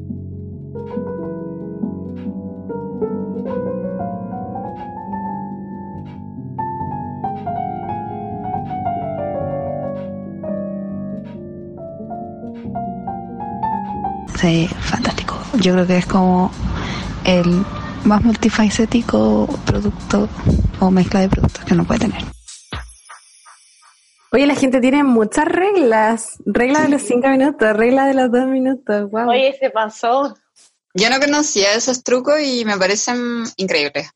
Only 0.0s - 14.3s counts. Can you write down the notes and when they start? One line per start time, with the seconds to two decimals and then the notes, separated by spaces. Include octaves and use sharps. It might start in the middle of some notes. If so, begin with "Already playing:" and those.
Already playing: F#1 D#3 G#3
0.10 F#2
0.31 G#3
0.53 F#1
0.75 G#3 A#4
0.90 B4
0.96 F#2
1.07 B4
1.18 E3 B4
1.40 C#3
1.61 G#3
1.83 F#2
2.05 B3
2.26 G2
2.48 G3
2.69 D3 A#4
2.91 B3
3.02 A4
3.12 G2
3.34 B3 A#4
3.45 C5
3.50 B4
3.56 B1
3.66 C5
3.78 F#3
3.83 C#5
3.99 A2 F5
4.20 B3
4.31 F#5
4.42 B1
4.55 G5
4.64 F2 G#5
4.80 G#5
4.85 F2
4.96 A5
5.07 G3
5.12 A5
5.24 A5
5.29 D3 G#5
5.50 F2
5.72 F2
5.94 G1
6.15 G1
6.37 C3
6.58 F2 A5
6.80 G1 A5
6.91 G#5
7.02 G1
7.23 G#3 G5
7.45 A#1 F5
7.56 F#5
7.67 F3
7.83 G5
7.88 A2 G#5
8.10 G#3
8.31 A#1
8.44 F#5
8.53 G1 G5
8.70 F#5
8.75 G1
8.85 F5
8.97 D3
9.02 E5
9.18 F2 D5
9.34 C#5
9.40 G1
9.50 C#5
9.61 G1
9.67 D5
9.83 G3 C#5
10.05 G1
10.26 E3
10.43 D#5
10.48 G2 D5
10.70 G3
10.91 G1
11.12 A3
11.35 F2
11.56 F3
11.77 C#3 E5
11.99 A3
12.10 F5
12.21 F2
12.42 A#3
12.64 C2
12.75 F5
12.86 F#3
13.07 A#2 G5
13.29 A#3
13.40 G#5
13.51 C2
13.63 A5
13.72 G3 G#5
13.88 G#5
13.94 D2
14.04 G5